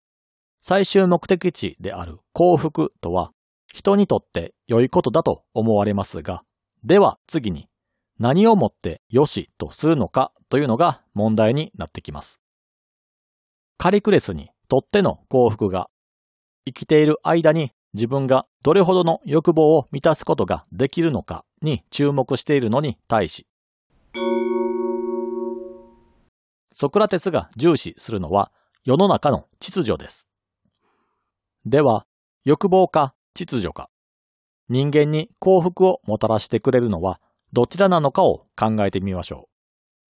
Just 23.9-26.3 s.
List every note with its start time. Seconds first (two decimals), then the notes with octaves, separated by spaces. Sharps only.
24.14 A#3 F4 F#4 C#5 A#5 C#6